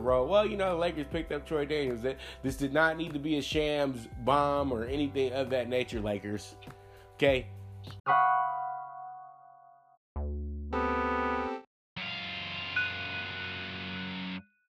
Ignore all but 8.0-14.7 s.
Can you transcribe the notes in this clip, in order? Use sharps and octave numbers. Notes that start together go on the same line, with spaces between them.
F5 F#5 B5 C#6 D#6 F6
D2
B3 C4 G4 A4
F#2 F4
F#6 D#7